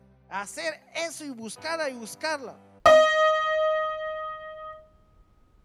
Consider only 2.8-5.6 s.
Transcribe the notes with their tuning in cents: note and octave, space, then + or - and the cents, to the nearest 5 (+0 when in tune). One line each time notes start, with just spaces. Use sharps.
D#5 +5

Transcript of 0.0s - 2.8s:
hacer eso y buscarla y buscarla.